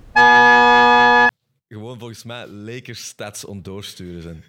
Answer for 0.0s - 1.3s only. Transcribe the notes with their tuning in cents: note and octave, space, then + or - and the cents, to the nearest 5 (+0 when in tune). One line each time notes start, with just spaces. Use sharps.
B3 -35 G#5 +40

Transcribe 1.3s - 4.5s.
gewoon volgens mij Lakers stats ontdoorsturen zijn.